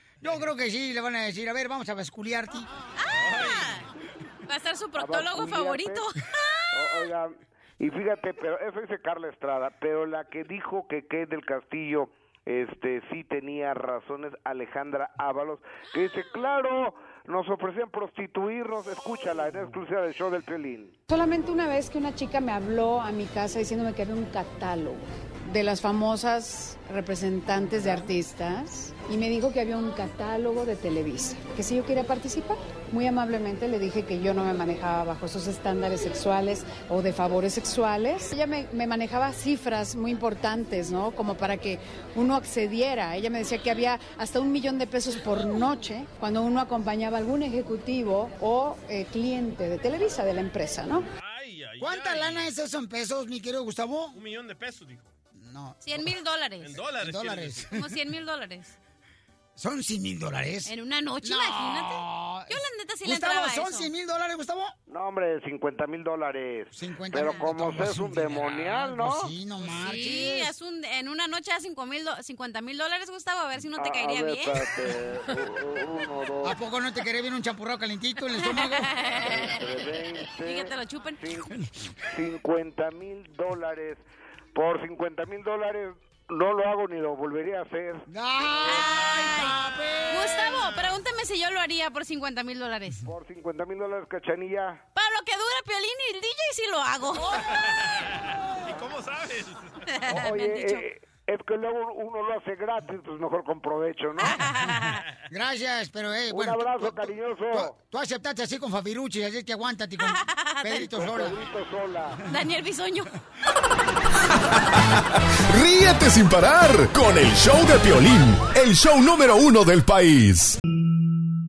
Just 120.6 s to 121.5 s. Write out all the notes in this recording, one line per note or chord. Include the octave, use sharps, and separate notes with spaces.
E3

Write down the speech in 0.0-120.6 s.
Yo creo que sí, le van a decir, a ver, vamos a basculiarte. Va a ser su proctólogo Abaculiate. favorito. O- Oiga, y fíjate, pero eso dice Carla Estrada, pero la que dijo que Kate del Castillo este sí tenía razones, Alejandra Ábalos, que dice, claro, nos ofrecían prostituirnos, escúchala, en exclusiva del show del Piolín. Solamente una vez que una chica me habló a mi casa diciéndome que había un catálogo de las famosas representantes de artistas y me dijo que había un catálogo de Televisa, que si yo quería participar. Muy amablemente le dije que yo no me manejaba bajo esos estándares sexuales o de favores sexuales. Ella me, me manejaba cifras muy importantes, ¿no? Como para que uno accediera. Ella me decía que había hasta un millón de pesos por noche cuando uno acompañaba a algún ejecutivo o eh, cliente de Televisa, de la empresa, ¿no? ¿Cuánta lana es eso en pesos, mi querido Gustavo? Un millón de pesos, dijo. No. 100 mil dólares. En dólares. En dólares. Como 100 mil dólares. ¿Son 100 mil dólares? En una noche, No. imagínate. Yo la neta sí le Gustavo, entraba a ¿son eso. 100 mil dólares, Gustavo? No, hombre, 50 mil dólares. Pero como usted es un demonial, ¿no? Pues sí, no marches. Sí, es un, en una noche a 5 mil, 50 mil dólares, Gustavo, a ver si no te A- a caería ver, bien. u- uno, dos, ¿A poco no te quería bien un champurrado calentito en el estómago? entre 20, Fíjate, lo chupen. 50 mil dólares. Por 50 mil dólares no lo hago ni lo volvería a hacer. Gustavo, pregúntame si yo lo haría por 50 mil dólares. Por 50 mil dólares, cachanilla. Para lo que dura Piolín y el DJ sí lo hago. ¿Y cómo sabes? Me han dicho. Oye, eh, es que luego uno lo hace gratis, pues mejor con provecho, ¿no? Gracias, pero eh, Un bueno. abrazo, tú- cariñoso. Tú, tú aceptaste así con Fabiruchi, así que aguántate con Pedrito Con Sola. Pedrito Sola. Daniel Bisoño. Ríete sin parar con el show de Piolín, el show número uno del país.